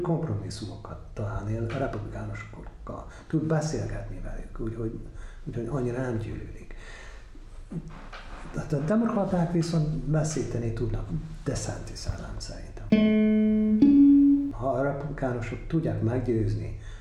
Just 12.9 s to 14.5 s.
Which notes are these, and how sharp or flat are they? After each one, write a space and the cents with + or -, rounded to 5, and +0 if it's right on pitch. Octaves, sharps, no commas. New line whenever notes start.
A3 -40
C#4 +30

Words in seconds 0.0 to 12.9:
kompromisszumokat találni a republikánusokkal, tud beszélgetni velük, úgyhogy úgy, annyira nem gyűlölik. A demokraták viszont beszélteni tudnak DeSantis ellen szerintem.